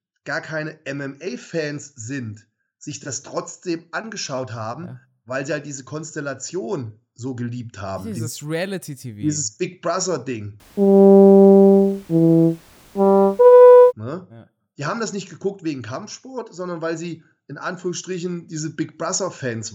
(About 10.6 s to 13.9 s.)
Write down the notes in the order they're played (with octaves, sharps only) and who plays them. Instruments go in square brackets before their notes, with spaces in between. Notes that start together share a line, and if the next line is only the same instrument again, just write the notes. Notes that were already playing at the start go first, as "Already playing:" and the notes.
[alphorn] G3
E3
G3
B4